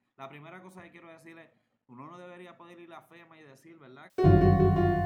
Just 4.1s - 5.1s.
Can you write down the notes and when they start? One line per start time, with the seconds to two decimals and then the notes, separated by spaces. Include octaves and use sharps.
4.18 F#4
4.24 G1 F#2 D#3 F#3 F4
4.41 F#4
4.60 F#4
4.76 F4